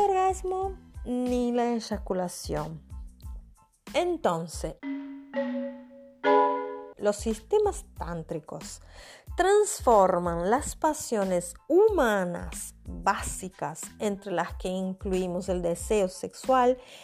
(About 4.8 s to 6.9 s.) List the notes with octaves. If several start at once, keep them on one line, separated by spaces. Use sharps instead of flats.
C#4
B3 C#5
C#4 G#4 B4 D5 G#5 B5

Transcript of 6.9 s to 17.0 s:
los sistemas tántricos transforman las pasiones humanas básicas, entre las que incluimos el deseo sexual,